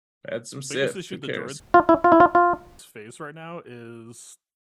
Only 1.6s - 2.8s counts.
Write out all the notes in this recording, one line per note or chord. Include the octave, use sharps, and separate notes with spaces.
F4
E4
F4
E4
F4
F4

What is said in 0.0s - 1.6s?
Add some biggest sip. issue Who the cares?